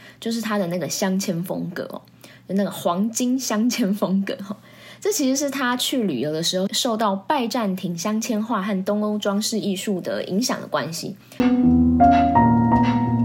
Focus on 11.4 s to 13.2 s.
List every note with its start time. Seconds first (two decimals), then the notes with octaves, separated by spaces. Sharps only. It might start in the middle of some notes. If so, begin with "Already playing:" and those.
Already playing: B3 C4
11.63 E2
11.99 C#4 F5
12.35 A#2 A#5
12.71 B3 A#5
13.07 A#2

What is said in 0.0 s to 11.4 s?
就是他的那个镶嵌风格哦，就那个黄金镶嵌风格哈。这其实是他去旅游的时候受到拜占庭镶嵌画和东欧装饰艺术的影响的关系，